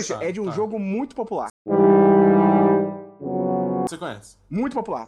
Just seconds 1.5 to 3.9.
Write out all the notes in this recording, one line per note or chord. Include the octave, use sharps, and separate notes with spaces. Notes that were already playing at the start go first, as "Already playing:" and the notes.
G#2 E3 G3
F2 C#3 F#3 B3